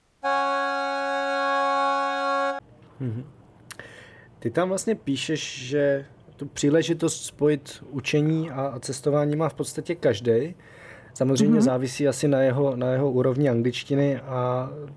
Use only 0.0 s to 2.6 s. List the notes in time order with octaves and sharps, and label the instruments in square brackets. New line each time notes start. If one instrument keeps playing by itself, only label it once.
[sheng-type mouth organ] C#4 C#5 F#5 G#5